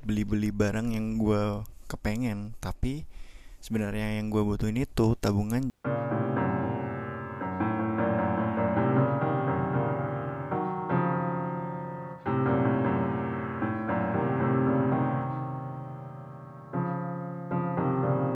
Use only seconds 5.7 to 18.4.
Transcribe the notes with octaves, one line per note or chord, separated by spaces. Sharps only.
A#2 C#3
A2 C3
F#2 A#2
A2
F#2
A2
A2
F#2 A#2
F#2
A2
F#2 A#2
A2 C3
A#2 C#3
C3 D#3
F#2
A#2 C#3
D#3 F#3
C#3 F3
A2 C3
F#2 A#2
A2
F#2
A2
F#2 A#2
C3 D#3
A2 C3
A#2 C#3
C3 D#3
C#3 F3
C#3 F3
C3 D#3
A#2 C#3